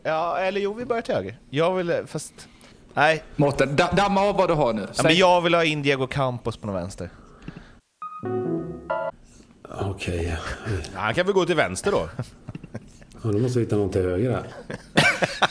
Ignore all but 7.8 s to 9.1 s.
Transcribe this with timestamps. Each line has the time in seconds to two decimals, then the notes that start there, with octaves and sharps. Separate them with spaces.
8.02 D#6
8.23 A2 C4 F#4
8.45 E3 B3 E4 F4 G#4
8.58 C#2
8.90 C#5 D#5 E5 A5 B5 F6